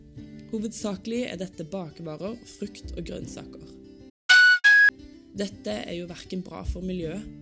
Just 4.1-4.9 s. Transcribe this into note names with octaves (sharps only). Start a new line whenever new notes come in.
F#6
G#6